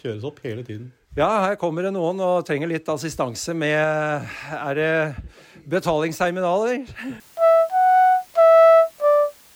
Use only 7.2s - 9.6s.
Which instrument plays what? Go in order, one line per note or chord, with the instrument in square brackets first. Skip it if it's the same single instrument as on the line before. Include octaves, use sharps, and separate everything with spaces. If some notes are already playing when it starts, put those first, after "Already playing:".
[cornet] E5
F#5
E5
D5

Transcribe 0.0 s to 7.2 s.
Kjøres opp hele tiden. Ja, her kommer det noen og trenger litt assistanse med Er det betalingsterminaler?